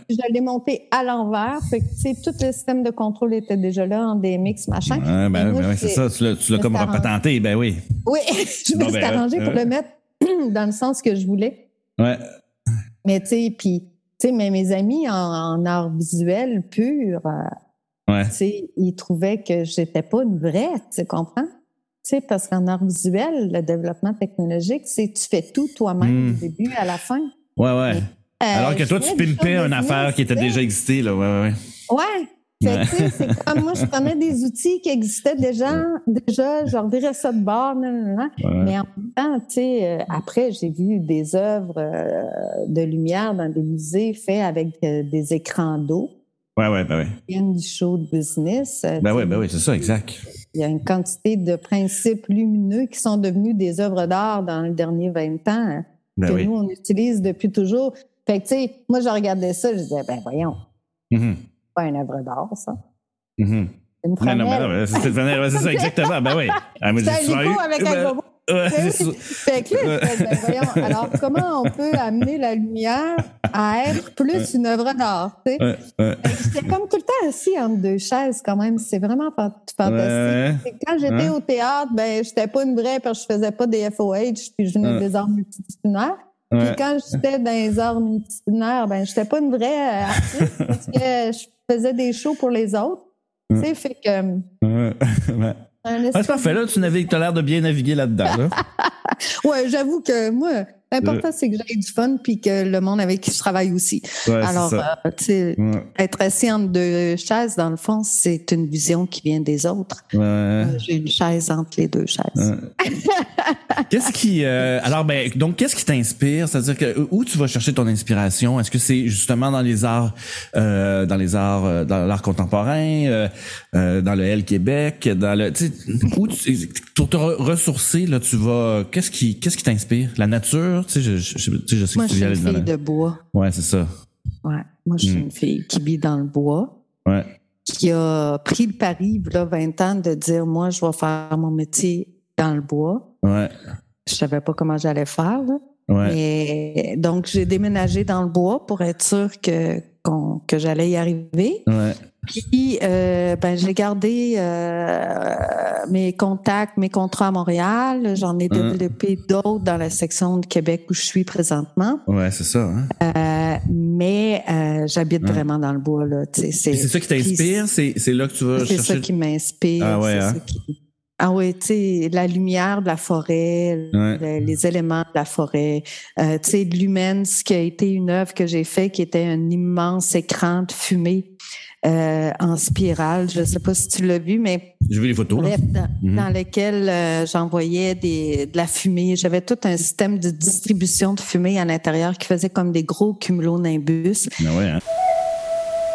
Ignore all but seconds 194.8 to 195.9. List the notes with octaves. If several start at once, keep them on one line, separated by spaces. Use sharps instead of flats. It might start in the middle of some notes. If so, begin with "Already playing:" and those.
E5
F#5
E5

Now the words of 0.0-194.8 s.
Je l'ai monté à l'envers. Fait que, tout le système de contrôle était déjà là en DMX, machin. Ouais, ben, ben c'est ça. Tu l'as comme repatenté, ben oui. Oui, je me suis ben, arrangé pour le mettre dans le sens que je voulais. Ouais. Mais tu sais, puis, tu sais, mais mes amis en, art visuel pur, euh, Ouais. Ils trouvaient que j'étais pas une vraie, tu comprends? sais, parce qu'en art visuel, le développement technologique, c'est tu fais tout toi-même hmm. du début à la fin. Ouais, ouais. Euh, Alors que toi, tu pimpais une affaire qui était déjà existée, là. Ouais, ouais. Ouais. c'est comme moi, je prenais des outils qui existaient déjà, déjà, je revirais ça de bord, mais en même temps, tu sais, euh, après, j'ai vu des œuvres euh, de lumière dans des musées faits avec des écrans d'eau. Ouais, ouais, ben du show de business. Euh, ben oui, ben oui, c'est ça, exact. Il y a une quantité de principes lumineux qui sont devenus des œuvres d'art dans les derniers 20 ans hein, ben que nous, on utilise depuis toujours. Fait que, tu sais, moi, je regardais ça, je disais, ben voyons, c'est pas une œuvre d'art, ça. Mm -hmm. Une non, non, ben c'est ça, exactement. Ben oui. Ah, c'est un avec un robot. Ouais, fait que là, ben, voyons, alors comment on peut amener la lumière à être plus une œuvre d'art, tu sais? Ouais, J'étais comme tout le temps assis entre deux chaises quand même. C'est vraiment fantastique. Quand j'étais au théâtre, ben, j'étais pas une vraie parce que je faisais pas des FOH puis je venais des arts multidisciplinaires. Puis quand j'étais dans les arts multidisciplinaires, ben, j'étais pas une vraie artiste parce que je faisais des shows pour les autres. Tu sais, fait que. c'est parfait, là, tu navigues, as l'air de bien naviguer là-dedans. Là. ouais, j'avoue que moi, L'important, c'est que j'ai du fun puis que le monde avec qui je travaille aussi. Alors, euh, tu sais, être assis entre deux chaises, dans le fond, c'est une vision qui vient des autres. Euh, j'ai une chaise entre les deux chaises. qu'est-ce qui, euh, alors, ben, donc, qu'est-ce qui t'inspire? C'est-à-dire que où tu vas chercher ton inspiration? Est-ce que c'est justement dans les arts, dans les arts, dans l'art contemporain, dans le L Québec, dans le, tu sais, où tu, pour te ressourcer, là, tu vas, qu'est-ce qui, qu'est-ce qui t'inspire? La nature? Tu sais, je, je, je, sais Moi, que tu je suis une fille de bois. Ouais, c'est ça. Ouais. Moi, je suis hmm. une fille qui vit dans le bois. Ouais. Qui a pris le pari, là, 20 ans, de dire, moi, je vais faire mon métier dans le bois. Ouais. Je savais pas comment j'allais faire, là. Ouais. Mais, donc, j'ai déménagé dans le bois pour être sûr que, que j'allais y arriver. Ouais. Puis, euh, ben, j'ai gardé euh, mes contacts, mes contrats à Montréal. J'en ai développé d'autres dans la section de Québec où je suis présentement. Ouais, c'est ça. Hein? Euh, mais j'habite vraiment dans le bois. là. C'est ça qui t'inspire? C'est là que tu vas chercher? C'est ça qui m'inspire. Ah ouais, hein? Ah oui, tu sais, la lumière de la forêt, les, éléments de la forêt, euh, tu sais, Lumens, qui a été une œuvre que j'ai faite, qui était un immense écran de fumée euh, en spirale. Je ne sais pas si tu l'as vu, mais j'ai vu les photos dans, lesquelles euh, j'envoyais des, de la fumée. J'avais tout un système de distribution de fumée à l'intérieur qui faisait comme des gros cumulonimbus. Ah hein?